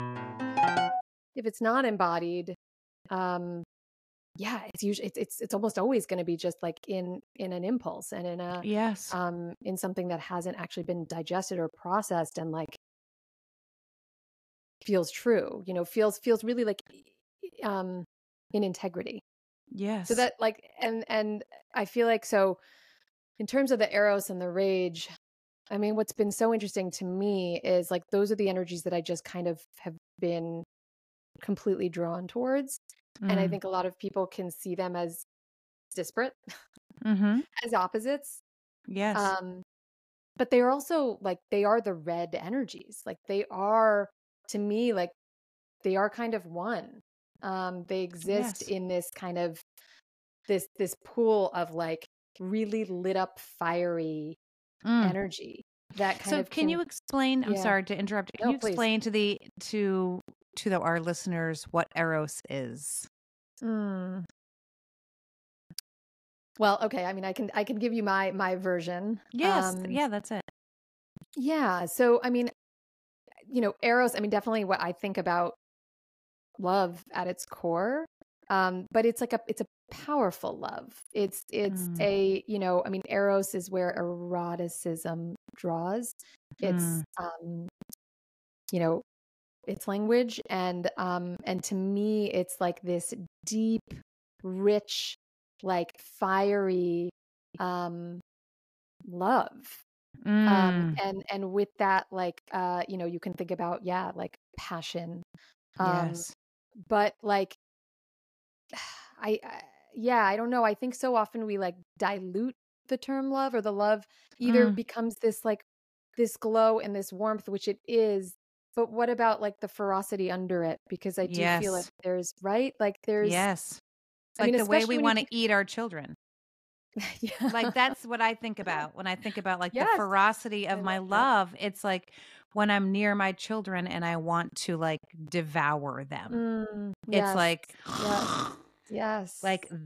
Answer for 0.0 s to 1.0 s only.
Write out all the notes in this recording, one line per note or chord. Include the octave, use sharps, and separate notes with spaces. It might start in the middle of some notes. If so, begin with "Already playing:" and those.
Already playing: B2
A2
C4
G#5
F3 G5
F#5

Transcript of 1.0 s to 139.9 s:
if it's not embodied um yeah it's usually it's it's, it's almost always going to be just like in in an impulse and in a yes. um in something that hasn't actually been digested or processed and like feels true you know feels feels really like um in integrity yes. so that like and and i feel like so in terms of the eros and the rage i mean what's been so interesting to me is like those are the energies that i just kind of have been completely drawn towards and i Mm. think a lot of people can see them as disparate Mhm. as opposites Yes. um but they're also like they are the red energies like they are to me like they are kind of one um they exist Yes. in this kind of this this pool of like really lit up fiery Mm. energy that kind so of can, you explain i'm yeah. sorry to interrupt can No, you please. explain to the to to the, our listeners what eros is Mm. Well, okay. I mean, I can I can give you my my version. yes Um, yeah that's it Yeah. So, I mean, you know, Eros, I mean, definitely what I think about love at its core. Um, but it's like a it's a powerful love. It's it's Mm. a, you know, I mean, Eros is where eroticism draws. It's Mm. um, you know, it's language and um and to me it's like this deep, rich, like fiery um love um Mm. and and with that like uh you know you can think about yeah like passion um yes but like I, I yeah i don't know i think so often we like dilute the term love or the love either Mm. becomes this like this glow and this warmth which it is but what about like the ferocity under it because i do feel like there's right like there's yes I like mean, the way we want to think- eat our children yeah like that's what I think about when I think about like Yes. the ferocity of I my love that. love. It's like when I'm near my children and I want to like devour them. Mm, It's yes, like yes. yes like yes.